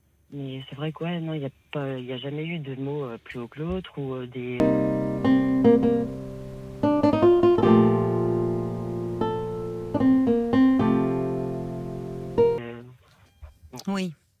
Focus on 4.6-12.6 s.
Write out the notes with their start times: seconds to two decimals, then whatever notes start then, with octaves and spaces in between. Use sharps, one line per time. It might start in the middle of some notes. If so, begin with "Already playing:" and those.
Already playing: C3 G3 A#3 D#4
5.25 C4
5.64 A#3
5.83 A#3
6.83 D4
7.03 D4
7.13 D#4
7.22 F4
7.43 F4
7.58 A4
7.62 A#2 F3 A3 G4
9.21 A4
9.94 D4
10.00 C4
10.27 A#3
10.53 C4
10.79 C3 F3 A3 G4
12.38 A#4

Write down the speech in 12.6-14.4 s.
euh, Oui.